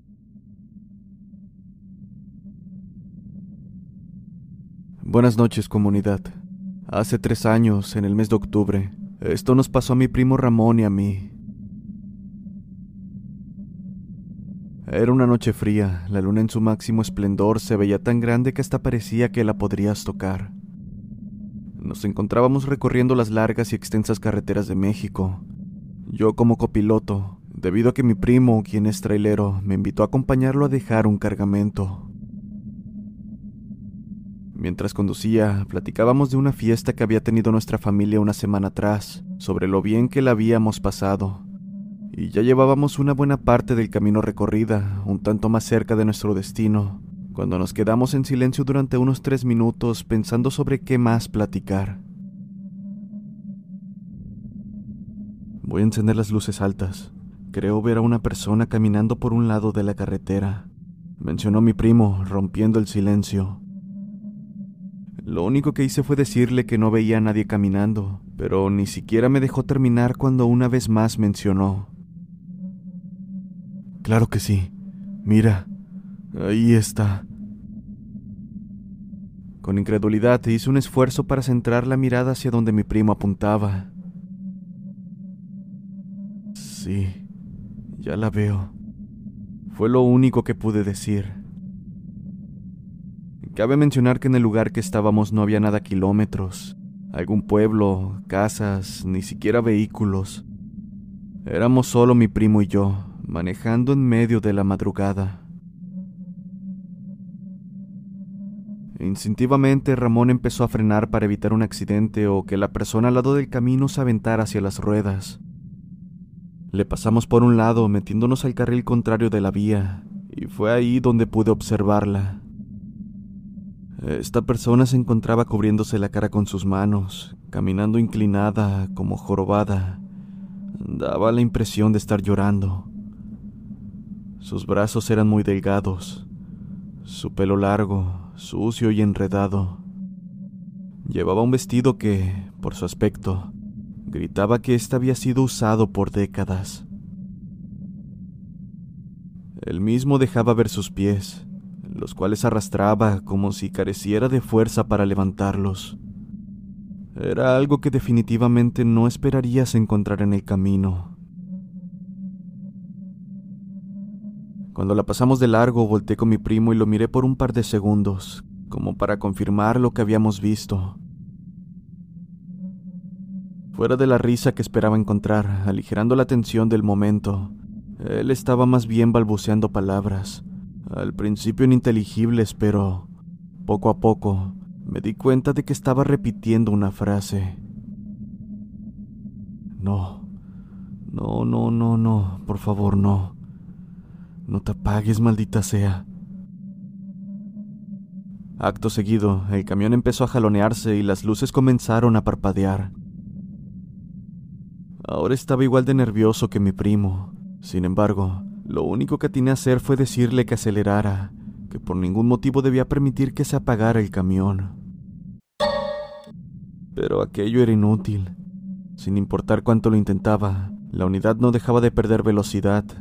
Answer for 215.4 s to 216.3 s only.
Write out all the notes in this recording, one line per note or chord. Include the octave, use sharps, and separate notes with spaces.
C#5 D5 G#5 A#5 C#6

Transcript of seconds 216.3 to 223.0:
Pero aquello era inútil. Sin importar cuánto lo intentaba, la unidad no dejaba de perder velocidad,